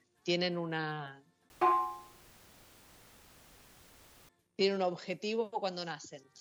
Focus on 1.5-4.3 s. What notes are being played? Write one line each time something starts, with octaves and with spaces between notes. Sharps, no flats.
F4 F#5 G#5 C6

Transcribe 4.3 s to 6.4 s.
tienen un objetivo cuando nacen.